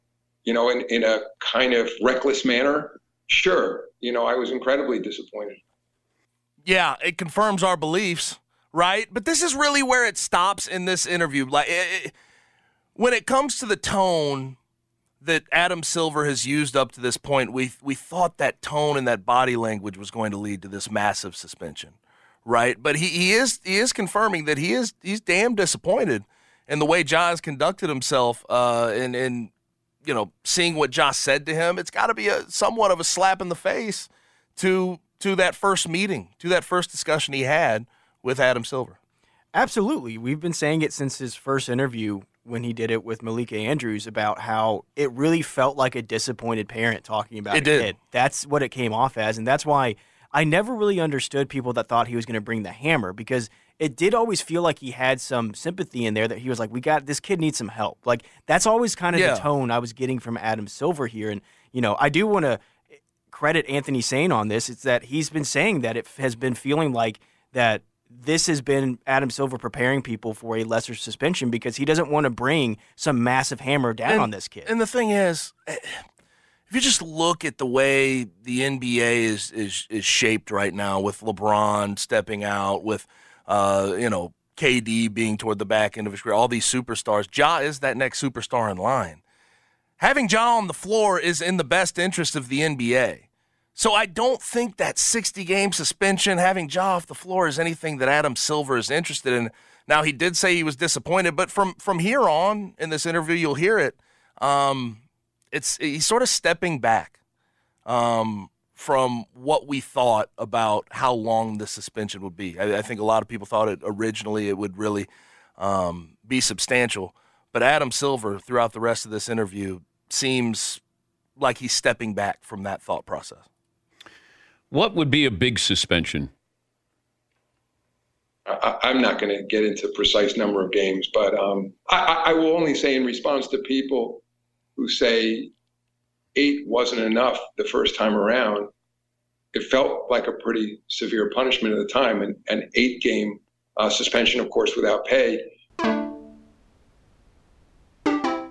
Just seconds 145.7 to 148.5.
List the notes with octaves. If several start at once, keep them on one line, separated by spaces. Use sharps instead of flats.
E4
A3 D4
D4 G4
C4 E4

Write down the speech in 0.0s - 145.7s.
you know, in, in a kind of reckless manner. Sure, you know, I was incredibly disappointed. Yeah, it confirms our beliefs, right? But this is really where it stops in this interview. Like it, it- when it comes to the tone that Adam Silver has used up to this point, we we thought that tone and that body language was going to lead to this massive suspension, right? But he, he is he is confirming that he is he's damn disappointed in the way Josh conducted himself, uh, and and you know seeing what Josh said to him. It's got to be a somewhat of a slap in the face to to that first meeting, to that first discussion he had with Adam Silver. Absolutely, we've been saying it since his first interview when he did it with Malika Andrews about how it really felt like a disappointed parent talking about it a did. kid. That's what it came off as, and that's why I never really understood people that thought he was going to bring the hammer because it did always feel like he had some sympathy in there that he was like, "We got this kid needs some help." Like that's always kind of Yeah. the tone I was getting from Adam Silver here, and you know I do want to credit Anthony Sane on this. It's that he's been saying that it has been feeling like that this has been Adam Silver preparing people for a lesser suspension because he doesn't want to bring some massive hammer down And- on this kid. And the thing is, eh, if you just look at the way the NBA is is is shaped right now, with LeBron stepping out, with uh, you know KD being toward the back end of his career, all these superstars, Ja is that next superstar in line. Having Ja on the floor is in the best interest of the NBA. So I don't think that 60 game suspension, having Ja off the floor, is anything that Adam Silver is interested in. Now he did say he was disappointed, but from from here on in this interview, you'll hear it. Um, it's he's sort of stepping back um, from what we thought about how long the suspension would be. I, I think a lot of people thought it originally it would really um, be substantial, but Adam Silver throughout the rest of this interview seems like he's stepping back from that thought process. What would be a big suspension? I, I'm not going to get into precise number of games, but um, I, I will only say in response to people who say eight wasn't enough the first time around, it felt like a pretty severe punishment at the time, and an eight game uh, suspension, of course, without pay.